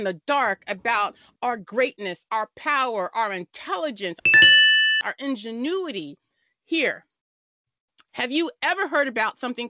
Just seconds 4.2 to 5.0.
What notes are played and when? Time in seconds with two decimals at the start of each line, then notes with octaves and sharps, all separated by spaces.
4.25 E7
4.34 A6
4.42 F#7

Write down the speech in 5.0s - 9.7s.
our ingenuity. Here, have you ever heard about something